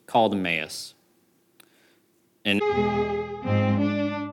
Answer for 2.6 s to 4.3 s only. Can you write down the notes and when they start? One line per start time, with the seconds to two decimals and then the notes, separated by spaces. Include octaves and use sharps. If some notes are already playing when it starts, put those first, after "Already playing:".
Already playing: G#4
2.70 E2 B2 G#3
3.44 G#2 F3 G#3 C4
3.82 D4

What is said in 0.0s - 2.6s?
called Emmaus. And